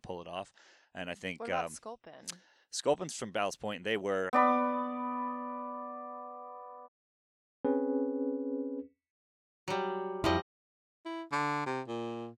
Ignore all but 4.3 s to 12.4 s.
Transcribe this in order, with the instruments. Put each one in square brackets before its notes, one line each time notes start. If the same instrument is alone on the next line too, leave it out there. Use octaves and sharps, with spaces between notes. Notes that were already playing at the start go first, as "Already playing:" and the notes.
[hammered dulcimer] B3 D5 B5
[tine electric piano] C4 C#4 G#4 B4
[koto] F#3 G3
[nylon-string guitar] F2 E4 [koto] F3 G3 D#5
[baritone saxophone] E4
D3
C3
A#2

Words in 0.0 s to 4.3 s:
pull it off. And I think what about um, sculpin Sculpin's from Ballast Point, they were.